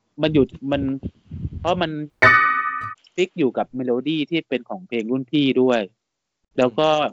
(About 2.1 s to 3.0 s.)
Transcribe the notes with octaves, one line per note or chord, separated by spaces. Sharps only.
D6 D#6 F#6 A6 A#6 C#7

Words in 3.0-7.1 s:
fix อยู่กับเมโลดี้ที่เป็นของเพลงรุ่นพี่ด้วย แล้วก็